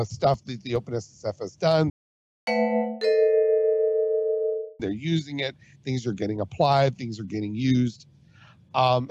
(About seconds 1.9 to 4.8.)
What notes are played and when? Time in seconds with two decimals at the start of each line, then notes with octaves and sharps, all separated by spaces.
2.47 A3 B4 C5 E5 F#5
3.01 A4 A#4 C5 D#5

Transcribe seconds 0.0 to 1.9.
stuff that the OpenSSF has done,